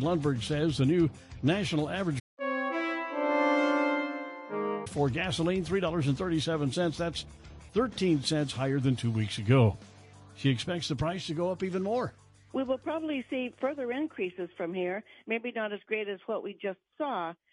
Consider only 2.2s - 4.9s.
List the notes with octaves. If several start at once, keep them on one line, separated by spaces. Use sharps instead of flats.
C4 C#5
E4
C#4 D4 F4 A4 C5
D#3 G#3 A#3